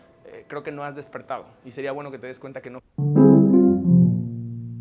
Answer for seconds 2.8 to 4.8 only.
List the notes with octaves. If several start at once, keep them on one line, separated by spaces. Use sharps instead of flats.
D3
G3 C4 E4 G#4
G3
C4 F4
F2
C3 F3
A#2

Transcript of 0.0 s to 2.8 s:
eh, creo que no has despertado y sería bueno que te des cuenta que no